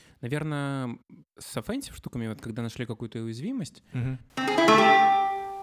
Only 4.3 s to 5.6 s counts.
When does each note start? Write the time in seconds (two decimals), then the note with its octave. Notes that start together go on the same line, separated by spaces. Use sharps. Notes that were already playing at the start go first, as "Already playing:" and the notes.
4.37 C4
4.47 G#4
4.58 E4
4.68 A3
4.78 G4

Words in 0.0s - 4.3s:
Наверное, с offensive штуками, вот когда нашли какую-то уязвимость, угу.